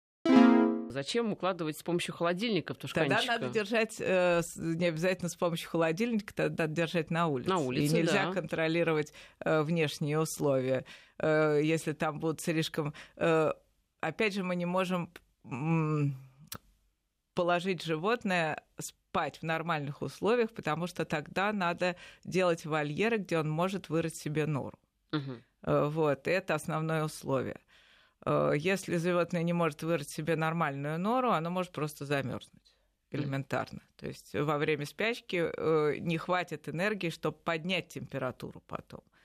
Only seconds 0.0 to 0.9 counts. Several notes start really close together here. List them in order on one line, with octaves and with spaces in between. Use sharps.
E4 C4 G#4 A#3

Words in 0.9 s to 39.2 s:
Зачем укладывать с помощью холодильника в тушканчика? Тогда надо держать э, не обязательно с помощью холодильника, тогда надо держать на улице. На улице, И нельзя да. контролировать э, внешние условия. Если там будут слишком... Опять же, мы не можем положить животное спать в нормальных условиях, потому что тогда надо делать вольеры, где он может вырыть себе нору. Угу. Вот, это основное условие. Э, если животное не может вырыть себе нормальную нору, оно может просто замерзнуть элементарно. То есть во время спячки э, не хватит энергии, чтобы поднять температуру потом.